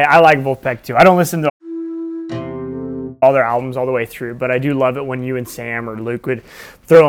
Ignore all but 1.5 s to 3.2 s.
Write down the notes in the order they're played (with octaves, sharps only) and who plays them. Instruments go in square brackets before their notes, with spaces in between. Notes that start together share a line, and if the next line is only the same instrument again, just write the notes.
[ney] E4
[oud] E2 C3
[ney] A4